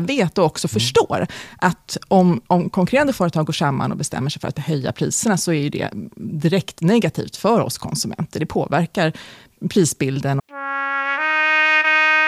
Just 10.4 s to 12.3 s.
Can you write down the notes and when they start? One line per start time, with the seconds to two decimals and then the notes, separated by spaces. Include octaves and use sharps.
10.51 C#4
11.18 D#4
11.84 D#4